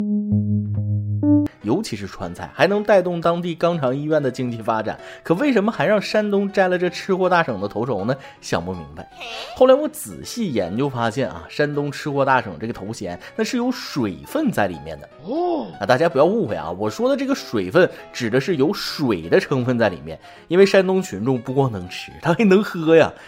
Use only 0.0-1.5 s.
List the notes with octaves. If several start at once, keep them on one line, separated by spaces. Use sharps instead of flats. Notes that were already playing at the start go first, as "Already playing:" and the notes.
Already playing: G#3
G#2
G#2
D4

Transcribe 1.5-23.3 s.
尤其是川菜，还能带动当地肛肠医院的经济发展。可为什么还让山东摘了这吃货大省的头筹呢？想不明白。后来我仔细研究发现啊，山东吃货大省这个头衔，那是有水分在里面的哦。啊，大家不要误会啊，我说的这个水分指的是有水。水的成分在里面，因为山东群众不光能吃，他还能喝呀。